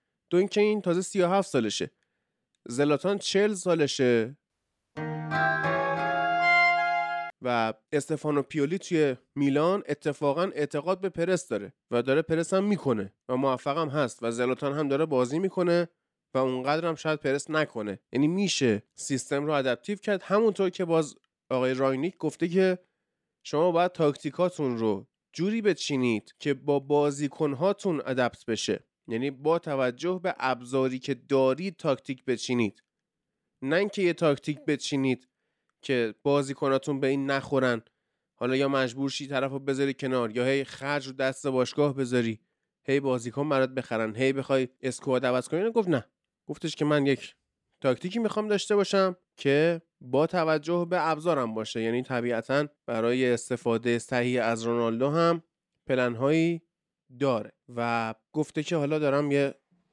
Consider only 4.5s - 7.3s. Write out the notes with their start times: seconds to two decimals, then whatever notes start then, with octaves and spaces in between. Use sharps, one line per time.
4.97 D#3 A#3
5.31 E4 F4 G4 E5 G5
5.64 E3 F3 E4 C#5 G#5
5.97 E4 G#4 F5
6.40 C6
6.77 G#5